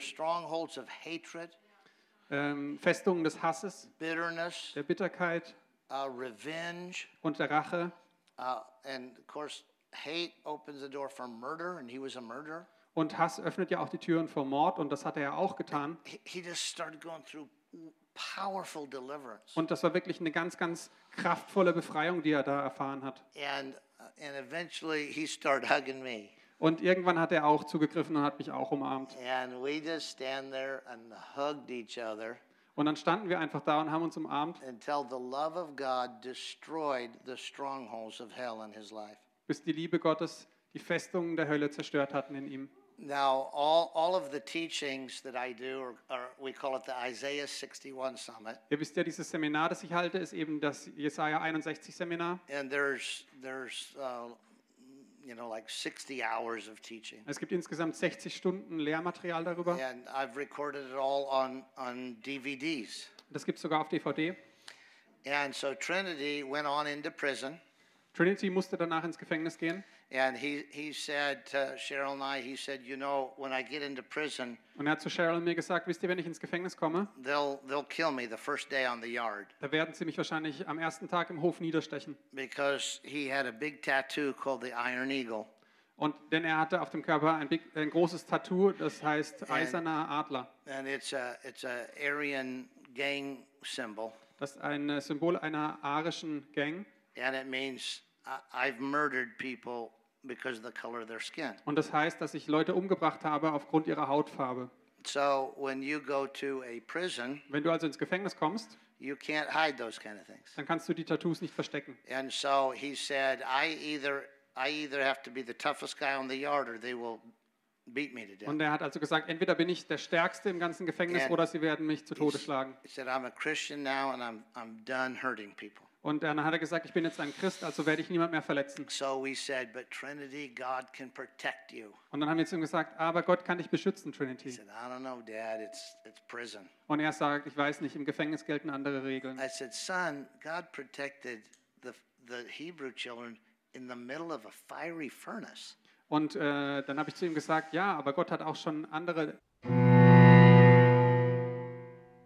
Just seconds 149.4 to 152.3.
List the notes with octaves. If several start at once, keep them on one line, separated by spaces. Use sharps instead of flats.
B2 F3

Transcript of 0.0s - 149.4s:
Strongholds of hatred, Ähm, Festungen des Hasses, bitterness, der Bitterkeit uh, revenge, und der Rache. uh, and of course, hate opens the door for murder, and he was a murderer. Und Hass öffnet ja auch die Türen vor Mord und das hat er ja auch getan. He, he just started going through powerful deliverance. Und das war wirklich eine ganz, ganz kraftvolle Befreiung, die er da erfahren hat. And, uh, and eventually, he started hugging me. Und irgendwann hat er auch zugegriffen und hat mich auch umarmt. And we just stand there and hugged each other Und dann standen wir einfach da und haben uns umarmt, until the love of God destroyed the strongholds of hell in his life. Bis die Liebe Gottes die Festungen der Hölle zerstört hatten in ihm. Now, all, all of the teachings that I do, are, are, we call it the Isaiah 61 Summit, Ihr wisst ja, dieses Seminar, das ich halte, ist eben das Jesaja 61 Seminar. and there's, there's uh, you know, like 60 hours of teaching. Es gibt insgesamt 60 Stunden Lehrmaterial darüber. And I've recorded it all on, on DVDs. Das gibt es sogar auf DVD. And so Trinity went on into prison, Trinity musste danach ins Gefängnis gehen. and he, he said to Cheryl and I, he said, You know, when I get into prison, Und er hat zu Cheryl und mir gesagt, wisst ihr, wenn ich ins Gefängnis komme, they'll, they'll kill me the first day on the yard. da werden sie mich wahrscheinlich am ersten Tag im Hof niederstechen. Because he had a big tattoo called the Iron Eagle. Und denn er hatte auf dem Körper ein, big, ein großes Tattoo, das heißt eiserner Adler. And it's a, it's a Aryan gang symbol. Das ist ein Symbol einer arischen Gang. And it means I've murdered people because of the color of their skin. Und das heißt, dass ich Leute umgebracht habe aufgrund ihrer Hautfarbe. So when you go to a prison, Wenn du also ins Gefängnis kommst, you can't hide those kind of things. dann kannst du die Tattoos nicht verstecken. And so he said, I either I either have to be the toughest guy on the yard or they will beat me to death. Und er hat also gesagt, entweder bin ich der Stärkste im ganzen Gefängnis And oder sie werden mich zu Tode schlagen. He said, I'm a Christian now and I'm I'm done hurting people. Und dann hat er gesagt, ich bin jetzt ein Christ, also werde ich niemand mehr verletzen. So we said, but Trinity, God can protect you. Und dann haben wir zu ihm gesagt, aber Gott kann dich beschützen, He Trinity. said, I don't know, Dad, it's it's prison. Und er sagt, ich weiß nicht, im Gefängnis gelten andere Regeln. I said, son, God protected the the Hebrew children in the middle of a fiery furnace. Und äh, dann habe ich zu ihm gesagt, ja, aber Gott hat auch schon andere